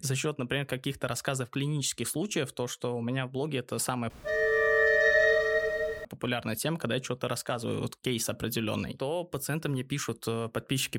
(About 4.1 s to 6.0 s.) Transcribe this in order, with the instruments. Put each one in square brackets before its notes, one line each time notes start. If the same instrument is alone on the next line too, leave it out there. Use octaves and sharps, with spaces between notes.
[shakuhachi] A4 [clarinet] D5 [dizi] D#5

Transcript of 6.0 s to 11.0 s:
популярная тема, когда я что-то рассказываю, вот кейс определенный, то пациенты мне пишут, э, подписчики